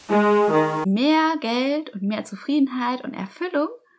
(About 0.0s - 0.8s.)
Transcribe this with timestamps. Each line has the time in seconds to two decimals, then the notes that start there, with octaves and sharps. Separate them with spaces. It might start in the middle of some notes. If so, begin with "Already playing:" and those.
0.10 G#3
0.52 D#3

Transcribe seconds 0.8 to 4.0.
mehr Geld und mehr Zufriedenheit und Erfüllung